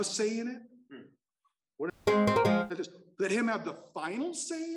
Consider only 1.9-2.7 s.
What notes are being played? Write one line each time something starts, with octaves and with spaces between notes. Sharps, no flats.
G#3 C4
C4
A#3
F3 G#3